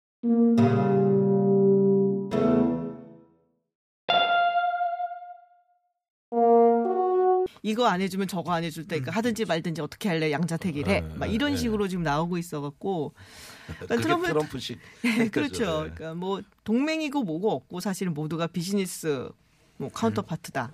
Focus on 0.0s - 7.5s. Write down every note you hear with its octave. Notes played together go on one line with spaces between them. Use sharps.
A#3
A#2 C#3 G3
E2 C#3 A3
F5
A#3
F#4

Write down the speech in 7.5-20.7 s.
이거 안 해주면 저거 안 해줄 테니까 하든지 말든지 어떻게 할래 양자택일해 네, 막 이런 네. 식으로 지금 나오고 있어갖고 그러니까 트럼프- 트럼프식. 네, 그렇죠. 그러니까 뭐 동맹이고 뭐고 없고 사실은 모두가 비즈니스 뭐 counterpart다.